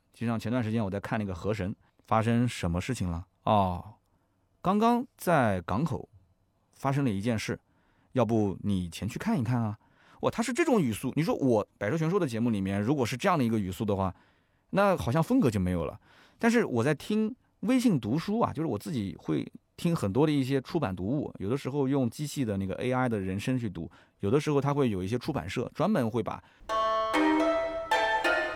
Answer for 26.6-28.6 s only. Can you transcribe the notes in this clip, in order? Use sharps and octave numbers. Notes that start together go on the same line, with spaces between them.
A3
G3 D#4
E5
A4 E5 G5 A5
F4 D#5 F#5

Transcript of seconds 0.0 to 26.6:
就像前段时间我在看那个《河神》，发生什么事情了？哦，刚刚在港口发生了一件事，要不你前去看一看啊？哇，他是这种语速，你说我百兽全说的节目里面，如果是这样的一个语速的话，那好像风格就没有了。但是我在听微信读书啊， 就是我自己会听很多的一些出版读物，有的时候用机器的那个 AI 的人声去读，有的时候他会有一些出版社专门会把